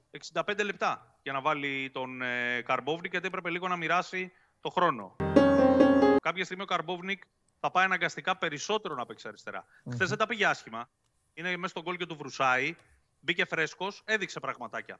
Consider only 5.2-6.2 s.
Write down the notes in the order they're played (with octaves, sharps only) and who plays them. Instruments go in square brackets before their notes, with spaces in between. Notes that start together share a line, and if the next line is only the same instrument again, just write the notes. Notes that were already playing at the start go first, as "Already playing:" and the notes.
Already playing: [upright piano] F2 D#3 G3
C#4
C4
C#4
G#4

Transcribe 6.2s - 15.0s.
Κάποια στιγμή ο Καρμπόβνικ θα πάει αναγκαστικά περισσότερο να παίξει αριστερά. Χθες δεν τα πήγε άσχημα. Είναι μέσα στον γκολ και του Βρουσάη. Μπήκε φρέσκος, έδειξε πραγματάκια.